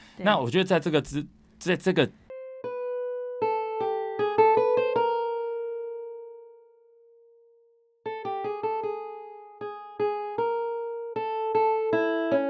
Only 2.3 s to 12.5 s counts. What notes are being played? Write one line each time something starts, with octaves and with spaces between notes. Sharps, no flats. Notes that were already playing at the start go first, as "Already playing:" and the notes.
Already playing: C5
B4
A4
G4
G#4
A4
B4
C5
A#4
A4
G4
G#4
A4
G#4
G#4
G#4
A#4
A4
A4
E4
C#4